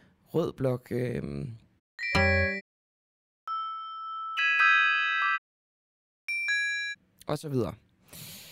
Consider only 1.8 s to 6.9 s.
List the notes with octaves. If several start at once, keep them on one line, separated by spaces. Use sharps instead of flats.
A#6 B6 D7
F2 G3 C#5 B6 D7
E6
G#6 B6 D#7 E7 F#7
D#6 E6 G6 G#6 B6 D#7
D6
D7
G#6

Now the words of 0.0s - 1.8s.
Rød Blok, øh,